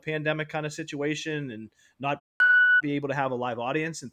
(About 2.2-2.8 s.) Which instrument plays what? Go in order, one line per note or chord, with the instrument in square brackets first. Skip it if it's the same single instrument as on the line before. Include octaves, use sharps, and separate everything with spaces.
[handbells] F#6